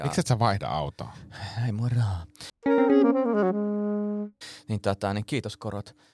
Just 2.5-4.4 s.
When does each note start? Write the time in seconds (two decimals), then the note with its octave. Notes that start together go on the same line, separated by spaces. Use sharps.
2.65 C#4 A#4
2.78 C4
2.89 C#4 G#4
3.03 A#3
3.13 C4
3.25 A#3
3.34 G#3
3.43 F#3
3.52 G#3